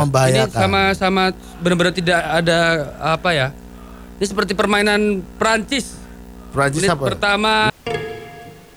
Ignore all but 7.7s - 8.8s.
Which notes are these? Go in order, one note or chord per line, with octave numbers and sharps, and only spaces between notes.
A#3 G#4 A4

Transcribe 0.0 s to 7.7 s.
membahayakan. Ini sama-sama benar-benar tidak ada apa ya. Ini seperti permainan Prancis. Prancis Menit apa? pertama